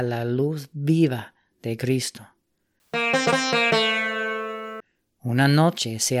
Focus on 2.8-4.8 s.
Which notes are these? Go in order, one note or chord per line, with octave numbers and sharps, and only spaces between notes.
A#3
C4
A#3
C4
A#3
A3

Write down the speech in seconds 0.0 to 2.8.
la luz viva de Cristo.